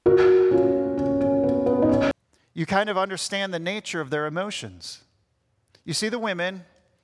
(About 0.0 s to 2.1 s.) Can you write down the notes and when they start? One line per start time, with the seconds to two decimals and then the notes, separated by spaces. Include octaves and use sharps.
0.06 F#4 A#4
0.51 C#4 F4
0.98 C#4
1.21 C#4
1.43 B3
1.66 B3
1.82 D#4
1.89 C#4